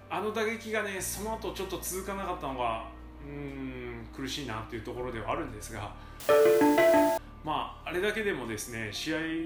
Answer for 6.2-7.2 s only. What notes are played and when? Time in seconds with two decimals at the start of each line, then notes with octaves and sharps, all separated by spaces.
6.29 A4 D5
6.45 F4
6.61 D4
6.78 F4 E5
6.94 D4